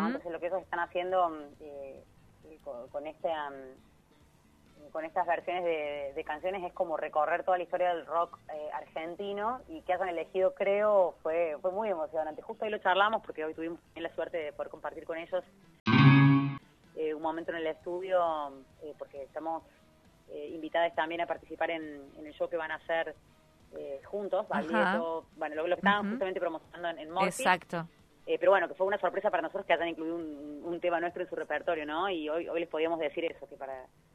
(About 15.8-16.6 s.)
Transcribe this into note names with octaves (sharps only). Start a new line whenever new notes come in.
A2
C3
C#3